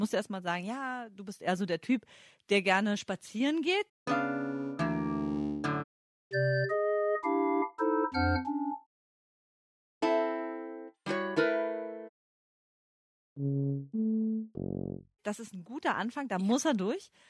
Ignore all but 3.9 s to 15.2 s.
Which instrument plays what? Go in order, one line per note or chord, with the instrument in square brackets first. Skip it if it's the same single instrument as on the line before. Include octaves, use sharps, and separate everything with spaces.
[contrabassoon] C#3 [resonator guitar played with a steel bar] B3 D4 F5
[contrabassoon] D2 [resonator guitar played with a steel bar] E3 A#3
[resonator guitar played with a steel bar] F#2 A2 D3
[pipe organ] C3 D5 G6
G#4 D#5
D4 E4 G4 F5
D#4 E4 A4 C5
F2 D4 C5 F#5 F6 G6
C#4 D4
[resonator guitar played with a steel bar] C4 E4 A4
G3 E4 F#4 C#5
A3 E4 A#4 B4
[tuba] C#3
A3
F#1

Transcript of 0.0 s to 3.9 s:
musst du erstmal sagen, ja, du bist eher so der Typ, der gerne spazieren geht.